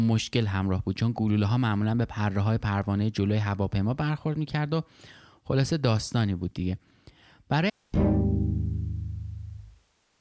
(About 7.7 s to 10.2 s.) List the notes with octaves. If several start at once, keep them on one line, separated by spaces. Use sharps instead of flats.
G#1 D#2 G3